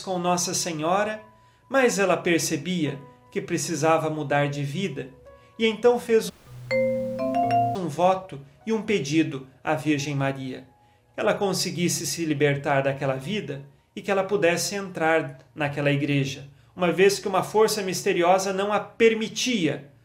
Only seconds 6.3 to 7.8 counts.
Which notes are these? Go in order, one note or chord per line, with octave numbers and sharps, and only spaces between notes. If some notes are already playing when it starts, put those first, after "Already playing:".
B2
A#3 C5
G3
C4 E5
F5
A#2
F5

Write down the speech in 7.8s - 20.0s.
um voto e um pedido à Virgem Maria. Que ela conseguisse se libertar daquela vida e que ela pudesse entrar naquela igreja, uma vez que uma força misteriosa não a permitia